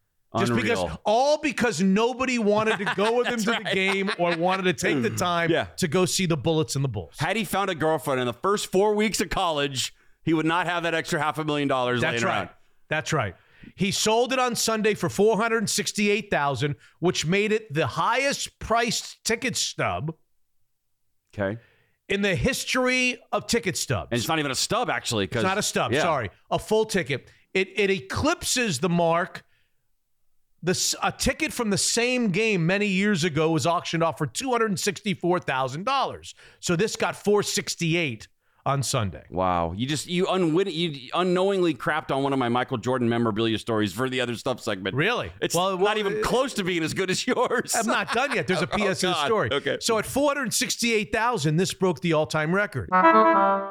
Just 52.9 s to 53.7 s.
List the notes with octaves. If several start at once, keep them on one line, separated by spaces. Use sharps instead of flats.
F#3
E4
A3
E4
G3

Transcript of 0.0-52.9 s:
just Unreal. because all because nobody wanted to go with him to the game or wanted to take the hmm. time Yeah. to go see the Bullets and the Bulls. Had he found a girlfriend in the first four weeks of college, he would not have that extra half a million dollars That's right. around. That's right. He sold it on Sunday for four hundred sixty-eight thousand, which made it the highest priced ticket stub Okay. in the history of ticket stubs. And it's not even a stub, actually. It's not a stub. Yeah. Sorry, a full ticket. It it eclipses the mark. The a ticket from the same game many years ago was auctioned off for two hundred and sixty four thousand dollars. So this got four sixty eight on Sunday. Wow, you just you unwit you unknowingly crapped on one of my Michael Jordan memorabilia stories for the other stuff segment. Really? It's well, not well, even close to being as good as yours. I'm not done yet. There's a PS oh, story. Okay. So at 468,000, this broke the all-time record.